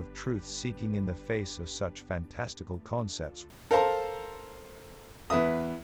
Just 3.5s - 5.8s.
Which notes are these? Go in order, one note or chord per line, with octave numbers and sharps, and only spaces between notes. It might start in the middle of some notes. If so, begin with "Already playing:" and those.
A4 A#4 C5 F5 A5 A#5
E2 B4 E5 D#6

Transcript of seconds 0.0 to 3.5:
of truth seeking in the face of such fantastical concepts